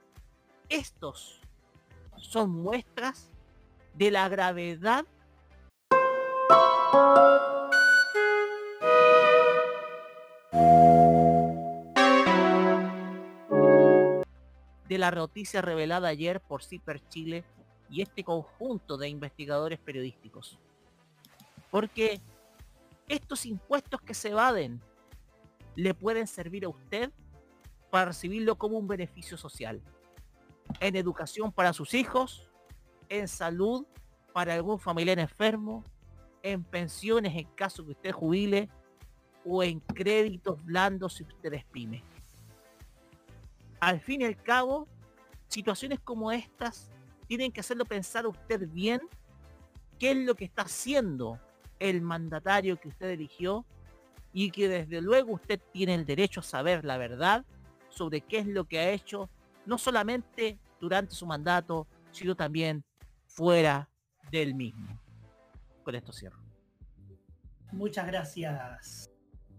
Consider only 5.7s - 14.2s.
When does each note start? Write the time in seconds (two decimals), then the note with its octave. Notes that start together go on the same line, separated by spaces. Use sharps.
5.91 C5
6.50 E5 B5 C#6
6.93 C#4
7.16 F5
7.72 F#6
8.14 G#4
8.85 B4 D#5
10.54 E2 F5
11.96 C4 G4 C#5
12.26 F#3 E4
13.51 D3 G#3 D#4 F#4 G#4 C#5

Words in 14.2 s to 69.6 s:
de la noticia revelada ayer por CIPER Chile y este conjunto de investigadores periodísticos. Porque estos impuestos que se evaden le pueden servir a usted para recibirlo como un beneficio social. En educación para sus hijos, en salud para algún familiar enfermo, en pensiones en caso que usted jubile o en créditos blandos si usted es. Al fin y al cabo, situaciones como estas tienen que hacerlo pensar usted bien qué es lo que está haciendo el mandatario que usted eligió y que desde luego usted tiene el derecho a saber la verdad sobre qué es lo que ha hecho, no solamente durante su mandato, sino también fuera del mismo. Con esto cierro. Muchas gracias,